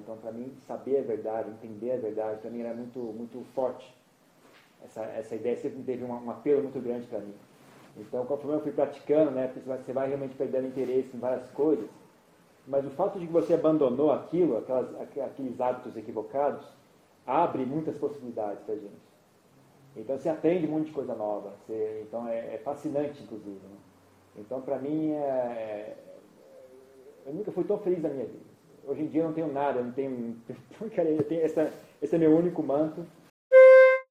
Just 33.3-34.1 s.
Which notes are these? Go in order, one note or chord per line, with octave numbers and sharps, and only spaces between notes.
C5